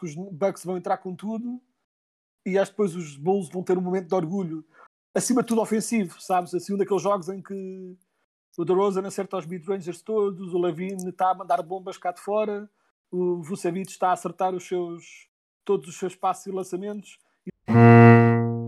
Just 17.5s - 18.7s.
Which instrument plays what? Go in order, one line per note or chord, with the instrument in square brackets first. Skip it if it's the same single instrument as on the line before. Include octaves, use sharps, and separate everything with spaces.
[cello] A#2